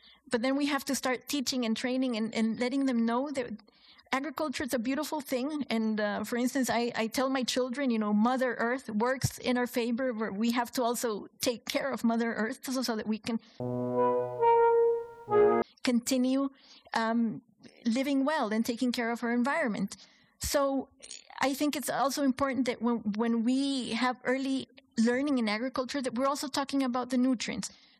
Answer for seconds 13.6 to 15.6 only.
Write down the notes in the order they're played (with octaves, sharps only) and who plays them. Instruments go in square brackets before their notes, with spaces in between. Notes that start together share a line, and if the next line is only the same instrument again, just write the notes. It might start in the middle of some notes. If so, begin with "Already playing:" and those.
Already playing: [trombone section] B2
B4
A#4
A#2 G#4